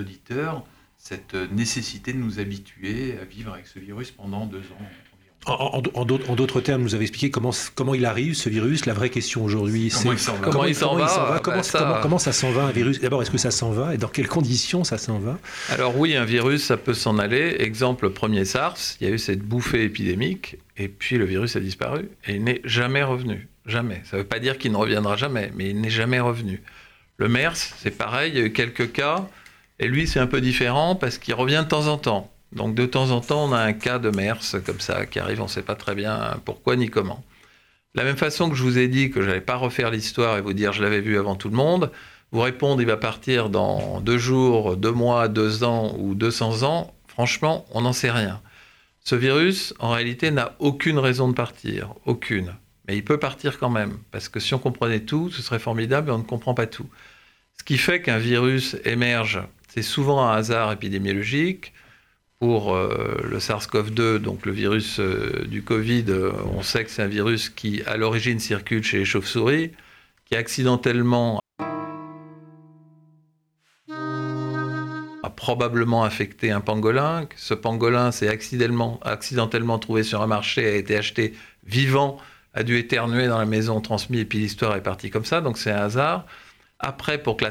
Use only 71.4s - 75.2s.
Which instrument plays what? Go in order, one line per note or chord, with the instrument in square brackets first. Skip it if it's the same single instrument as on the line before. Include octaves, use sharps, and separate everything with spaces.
[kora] D#3 E4
[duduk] C3 [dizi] D#4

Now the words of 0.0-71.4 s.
auditeurs cette nécessité de nous habituer à vivre avec ce virus pendant deux ans? En, d'autres termes, vous avez expliqué comment, comment il arrive, ce virus. La vraie question aujourd'hui, c'est comment il s'en va. Comment, il s'en va, comment, ça... comment, ça s'en va, un virus? D'abord, est-ce que ça s'en va Et dans quelles conditions ça s'en va? Alors oui, un virus, ça peut s'en aller. Exemple, le premier SARS, il y a eu cette bouffée épidémique, et puis le virus a disparu, et il n'est jamais revenu. Jamais. Ça ne veut pas dire qu'il ne reviendra jamais, mais il n'est jamais revenu. Le MERS, c'est pareil, il y a eu quelques cas, et lui, c'est un peu différent parce qu'il revient de temps en temps. Donc de temps en temps, on a un cas de MERS comme ça qui arrive, on ne sait pas très bien pourquoi ni comment. La même façon que je vous ai dit que je n'allais pas refaire l'histoire et vous dire je l'avais vu avant tout le monde, vous répondre il va partir dans deux jours, deux mois, deux ans ou 200 ans, franchement, on n'en sait rien. Ce virus, en réalité, n'a aucune raison de partir, aucune. Mais il peut partir quand même, parce que si on comprenait tout, ce serait formidable, mais on ne comprend pas tout. Ce qui fait qu'un virus émerge, c'est souvent un hasard épidémiologique, pour euh, le SARS-CoV-2, donc le virus euh, du Covid, euh, on sait que c'est un virus qui, à l'origine, circule chez les chauves-souris, qui accidentellement